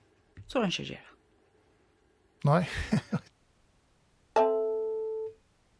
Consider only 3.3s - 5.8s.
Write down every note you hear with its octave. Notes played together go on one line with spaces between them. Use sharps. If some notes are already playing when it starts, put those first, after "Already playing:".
C4 A4 E5 A5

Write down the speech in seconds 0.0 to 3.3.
Så er han ikke gjør. Nei.